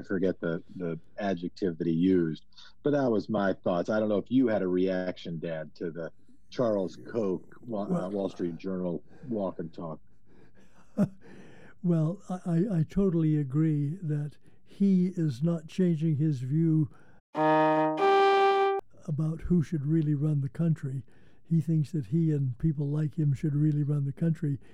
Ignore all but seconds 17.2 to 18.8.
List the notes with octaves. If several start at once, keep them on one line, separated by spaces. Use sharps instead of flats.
D#3
G4